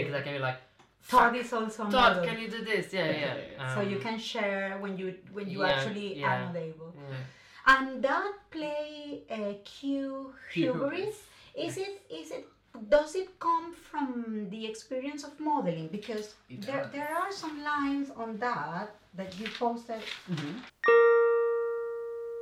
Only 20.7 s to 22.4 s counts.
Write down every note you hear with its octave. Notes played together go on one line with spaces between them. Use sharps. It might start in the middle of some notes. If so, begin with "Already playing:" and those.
A#4 D6 A#6